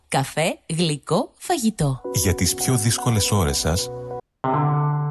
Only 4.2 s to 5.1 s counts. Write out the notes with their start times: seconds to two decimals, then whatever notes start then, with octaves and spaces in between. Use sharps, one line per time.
4.44 C3
4.54 D3